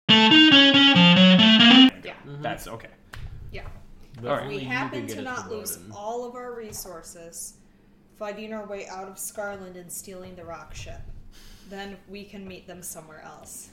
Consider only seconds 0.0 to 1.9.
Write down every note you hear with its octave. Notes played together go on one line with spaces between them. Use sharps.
A3
D#4
C#4
C#4
F3
F#3
A3
A#3
C4